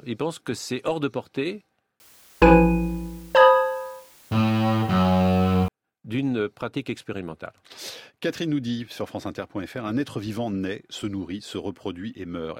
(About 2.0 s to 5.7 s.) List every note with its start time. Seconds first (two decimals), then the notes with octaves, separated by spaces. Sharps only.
2.42 A1 F3 E4 B4 G#5 D#7
3.35 C5 A5 B5 D#6 G#6
4.32 A2
4.89 F#2